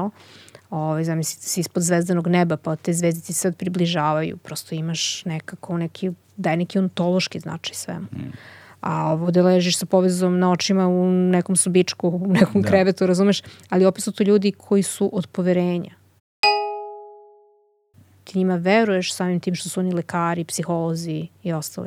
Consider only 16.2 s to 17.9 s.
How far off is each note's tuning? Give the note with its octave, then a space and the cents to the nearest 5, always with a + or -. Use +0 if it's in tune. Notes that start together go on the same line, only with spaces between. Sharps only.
G#4 +0 E5 +0 G#5 +0